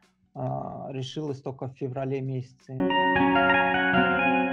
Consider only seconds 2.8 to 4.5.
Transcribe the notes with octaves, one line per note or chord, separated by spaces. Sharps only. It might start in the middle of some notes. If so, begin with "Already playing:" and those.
Already playing: F#3 C#4
A#5
F#3 C#4 G#5
F5
A#5
G#5
F#5
F#3 C4 F5
G#5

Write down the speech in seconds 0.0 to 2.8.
а, решилось только в феврале месяце.